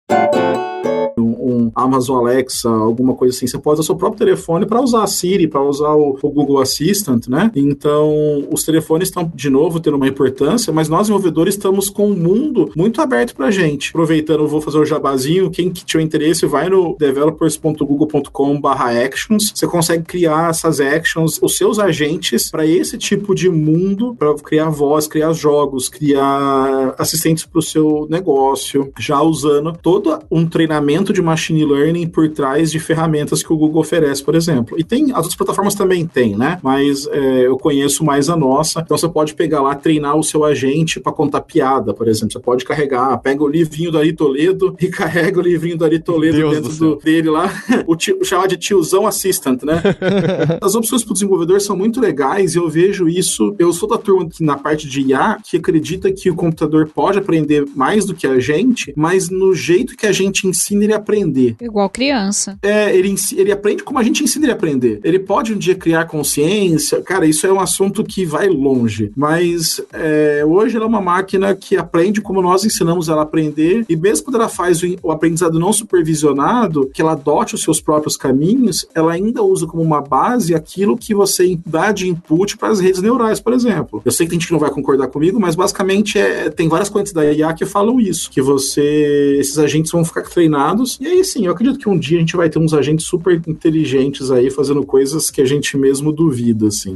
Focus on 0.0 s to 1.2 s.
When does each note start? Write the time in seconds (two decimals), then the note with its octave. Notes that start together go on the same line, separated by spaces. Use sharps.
0.09 F2 A2 G3 F4 F5 F#5
0.33 A2 F3 A3 C4 F#4
0.54 F#4
0.84 E2 A4 C#5